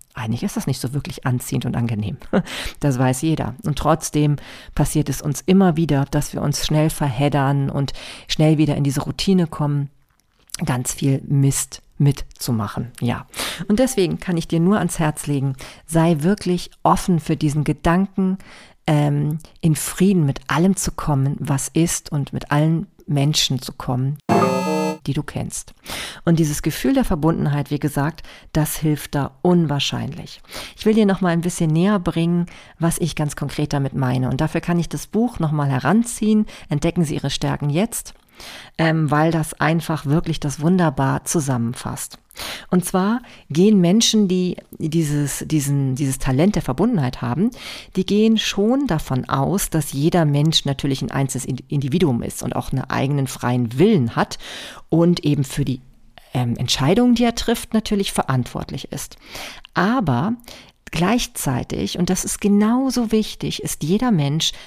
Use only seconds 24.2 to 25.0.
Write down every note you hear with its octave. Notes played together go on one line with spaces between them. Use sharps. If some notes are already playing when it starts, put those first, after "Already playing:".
A2 E3 F#3 G3 F4 A5
C3 D#6
D#3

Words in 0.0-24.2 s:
Eigentlich ist das nicht so wirklich anziehend und angenehm. Das weiß jeder. Und trotzdem passiert es uns immer wieder, dass wir uns schnell verheddern und schnell wieder in diese Routine kommen, ganz viel Mist mitzumachen. Ja. Und deswegen kann ich dir nur ans Herz legen, sei wirklich offen für diesen Gedanken, ähm, in Frieden mit allem zu kommen, was ist und mit allen Menschen zu kommen,